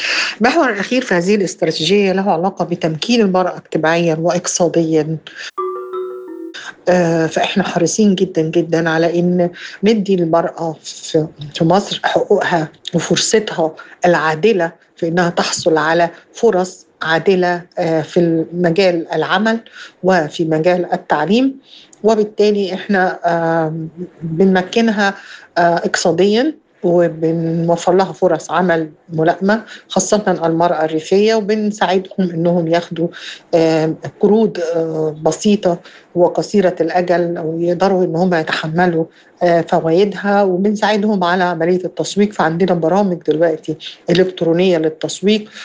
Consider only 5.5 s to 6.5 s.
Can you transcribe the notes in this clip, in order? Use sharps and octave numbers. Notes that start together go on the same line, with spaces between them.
F#4 D6
B4
F#4 E6
B4
E4